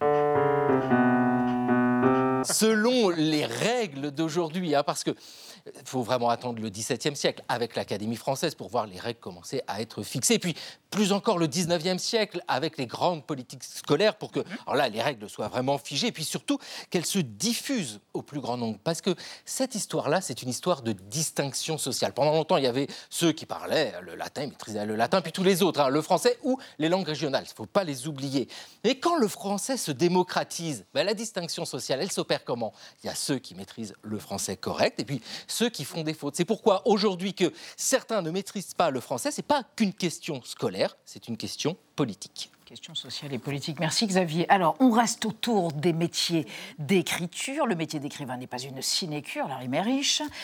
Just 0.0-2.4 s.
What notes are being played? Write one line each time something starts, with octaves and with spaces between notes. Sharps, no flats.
D3
C#3
C3
C3
B2
B2
C3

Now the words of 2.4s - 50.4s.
Selon les règles d'aujourd'hui, hein, parce que il faut vraiment attendre le XVIIe siècle avec l'Académie française pour voir les règles commencer à être fixées. Et puis, plus encore le XIXe siècle avec les grandes politiques scolaires pour que, alors là, les règles soient vraiment figées et puis surtout qu'elles se diffusent au plus grand nombre. Parce que cette histoire-là, c'est une histoire de distinction sociale. Pendant longtemps, il y avait ceux qui parlaient le latin, ils maîtrisaient le latin, puis tous les autres, hein, le français ou les langues régionales. Il ne faut pas les oublier. Et quand le français se démocratise, ben, la distinction sociale, elle s'opère comment? Il y a ceux qui maîtrisent le français correct et puis ceux qui font des fautes. C'est pourquoi aujourd'hui que certains ne maîtrisent pas le français, c'est pas qu'une question scolaire, c'est une question politique. Question sociale et politique. Merci Xavier. Alors, on reste autour des métiers d'écriture. Le métier d'écrivain n'est pas une sinécure, la rime est riche.